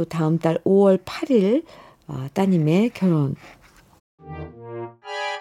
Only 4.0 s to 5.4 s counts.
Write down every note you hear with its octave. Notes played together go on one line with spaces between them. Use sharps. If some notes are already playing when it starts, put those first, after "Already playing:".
E2 D3 D#3 G4
A#2 A#3
G#4 D5 G5 G#5 B5 F6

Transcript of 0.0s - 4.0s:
다음 달 5월 8일, 어, 따님의 결혼도